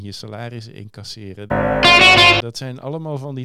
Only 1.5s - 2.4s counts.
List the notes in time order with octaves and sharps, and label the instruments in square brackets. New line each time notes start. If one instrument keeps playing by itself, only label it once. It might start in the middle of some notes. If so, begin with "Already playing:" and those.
Already playing: [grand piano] G#1 D3
[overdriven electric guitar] F4
F#4
F4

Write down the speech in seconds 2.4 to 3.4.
Dat zijn allemaal van die